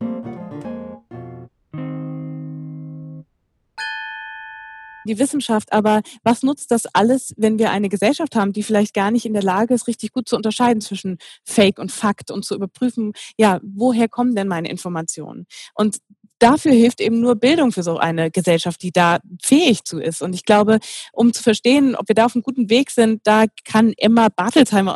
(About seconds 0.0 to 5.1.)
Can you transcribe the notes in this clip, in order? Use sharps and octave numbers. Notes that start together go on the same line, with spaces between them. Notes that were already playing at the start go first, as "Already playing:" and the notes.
F3 G3 A3 A#3 C4
D#2 C#3 G3 F4 F#5
F3 G#3
D3 D#3 F4
F2 G#3 A#3 C5 D#5 G#5
F2 B2 F4
D#3 C4
A5 F#6 G#6 A6 D#7 G7